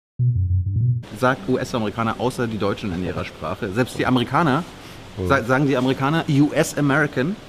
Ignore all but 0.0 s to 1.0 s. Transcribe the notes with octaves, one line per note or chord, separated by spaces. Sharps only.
B2
F#2
F#2
G2
A2
B2